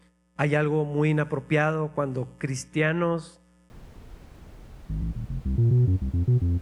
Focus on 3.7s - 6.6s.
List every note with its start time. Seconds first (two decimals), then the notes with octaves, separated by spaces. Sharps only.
4.89 G#1
5.01 A1
5.15 D#1
5.29 F1
5.45 C2
5.58 A#2
5.71 B2
5.87 F#2
6.01 C2
6.13 F2
6.27 B2
6.41 F2